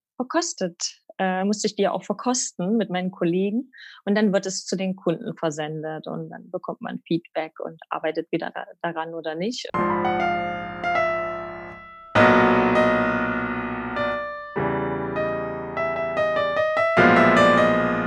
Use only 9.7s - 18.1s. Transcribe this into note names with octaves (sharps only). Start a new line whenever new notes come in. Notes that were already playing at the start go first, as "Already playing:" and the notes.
A#1 G#2 F3 C6
B5
F#5
F5
F5
E5
B1 A#2 F#3 B3 D#5
D#5
D5
E2 C#3 E3 G3
D#5
E5
E5
D#5
D5
D#5
E5
B1 A#2 F3 G#3 B3 F5
E5
D5
D#5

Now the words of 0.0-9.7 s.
verkostet, äh, musste ich die auch verkosten mit meinen Kollegen und dann wird es zu den Kunden versendet und dann bekommt man Feedback und arbeitet wieder daran oder nicht.